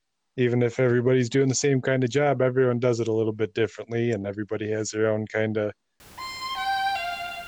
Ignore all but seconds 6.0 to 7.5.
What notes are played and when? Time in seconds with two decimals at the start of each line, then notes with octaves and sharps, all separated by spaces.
6.19 C6
6.57 G5
6.95 F5